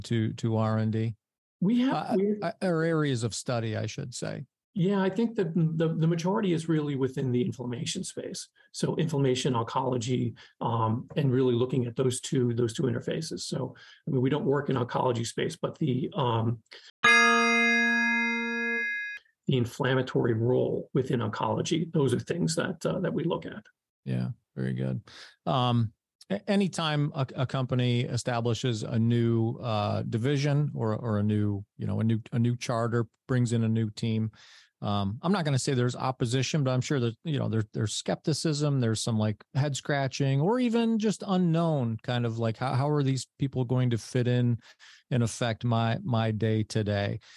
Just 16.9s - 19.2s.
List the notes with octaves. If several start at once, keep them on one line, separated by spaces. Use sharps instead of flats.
A#3 D#6 G#6 C7 D#7